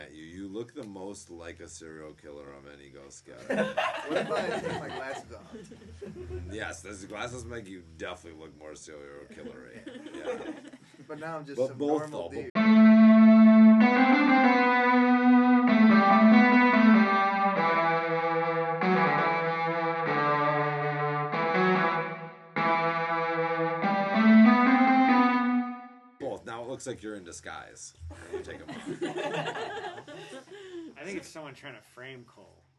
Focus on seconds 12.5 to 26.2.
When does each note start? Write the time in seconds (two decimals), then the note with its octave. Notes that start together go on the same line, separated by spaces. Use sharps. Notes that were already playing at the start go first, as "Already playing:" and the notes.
12.56 A3
13.82 B3
13.97 C4
14.13 D4
14.29 C4
14.44 B3
15.69 A3
15.91 G3
16.11 A3
16.32 B3
16.53 B3
16.73 A3
16.95 G3
17.57 E3
18.83 F#3
18.95 E3
19.06 D3
19.18 E3
20.07 D3
21.34 E3
21.54 F#3
21.75 E3
22.58 E3
23.83 G3
24.14 A3
24.46 B3
24.67 C4
24.87 C4
25.09 B3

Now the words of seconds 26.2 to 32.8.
but both. Now it looks like you're in disguise. You take 'em off. I think it's someone trying to frame Cole.